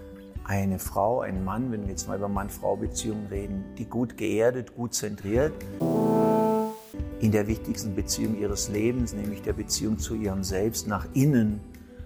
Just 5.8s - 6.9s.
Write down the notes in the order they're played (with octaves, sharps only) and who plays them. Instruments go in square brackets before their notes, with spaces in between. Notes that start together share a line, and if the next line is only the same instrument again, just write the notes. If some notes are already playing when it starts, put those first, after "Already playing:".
Already playing: [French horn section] E2 C3 E3
A3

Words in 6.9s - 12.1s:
in der wichtigsten Beziehung ihres Lebens, nämlich der Beziehung zu ihrem Selbst, nach innen